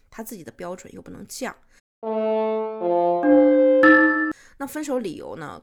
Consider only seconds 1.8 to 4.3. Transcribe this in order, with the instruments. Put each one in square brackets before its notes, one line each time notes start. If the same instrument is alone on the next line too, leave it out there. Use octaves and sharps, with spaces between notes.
[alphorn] A3
F3
[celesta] D4 [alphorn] C5
[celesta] D#4 E6 A6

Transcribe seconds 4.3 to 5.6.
那分手理由呢？